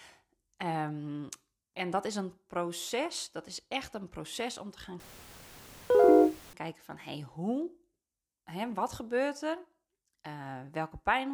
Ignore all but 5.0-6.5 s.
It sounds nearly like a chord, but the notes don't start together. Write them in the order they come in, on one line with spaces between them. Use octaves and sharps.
B4 G#4 F5 F#4 D#4